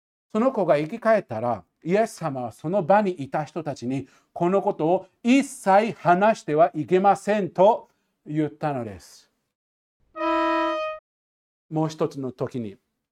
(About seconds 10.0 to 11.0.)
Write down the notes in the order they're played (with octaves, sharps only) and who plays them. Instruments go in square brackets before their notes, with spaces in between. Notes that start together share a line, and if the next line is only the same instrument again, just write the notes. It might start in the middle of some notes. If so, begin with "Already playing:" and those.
[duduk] E4 [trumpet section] D#5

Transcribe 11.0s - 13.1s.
もう一つの時に、